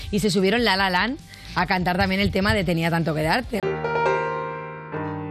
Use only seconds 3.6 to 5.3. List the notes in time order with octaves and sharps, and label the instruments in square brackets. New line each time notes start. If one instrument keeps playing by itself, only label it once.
[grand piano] D#2 D#3 G4
A#4
A#4
G4 C5
G2 D#3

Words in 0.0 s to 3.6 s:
Y se subieron La La Land a cantar también el tema de Tenía tanto que darte.